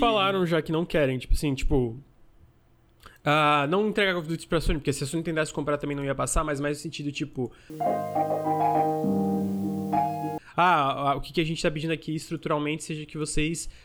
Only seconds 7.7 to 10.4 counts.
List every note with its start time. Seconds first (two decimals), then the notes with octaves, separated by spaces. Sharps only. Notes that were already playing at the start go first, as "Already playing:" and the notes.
Already playing: D#3
7.80 F5
7.86 G#2 C5 D#5
8.15 D#3 D#5 G5
8.30 C5 D#5
8.44 D#3 G5 B5
8.59 F5 G#5
8.74 D#3 D#5 G5
9.04 G2
9.33 G#2
9.63 D#3
9.92 D#3 F5 G#5
10.22 D#3